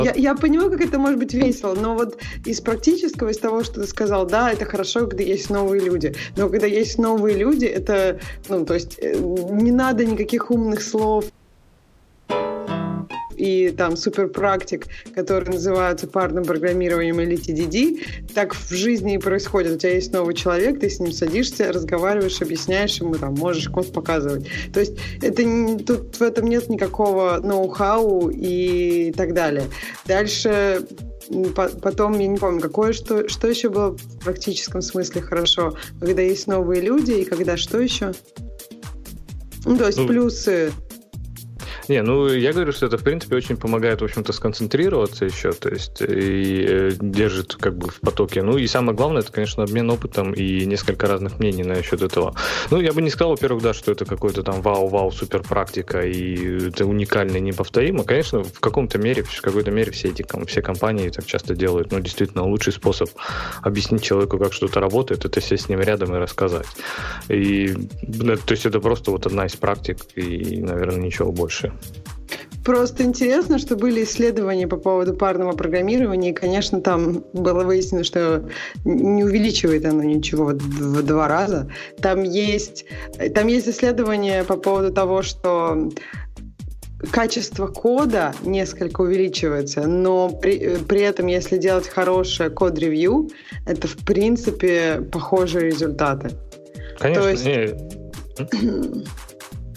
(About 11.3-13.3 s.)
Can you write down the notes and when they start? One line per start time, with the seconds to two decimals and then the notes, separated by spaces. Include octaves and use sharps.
12.30 A3 D#4 G#4 A4 B4 D5
12.67 G2 E3 E5
13.10 G#5 A#5